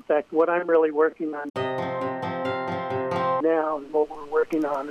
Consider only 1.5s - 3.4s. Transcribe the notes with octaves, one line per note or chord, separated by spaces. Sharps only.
C3 D#5
F3 C4
C3
F3 C4
C3 F5
F3 C4
C3
F3 C4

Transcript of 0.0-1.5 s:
fact, what I'm really working on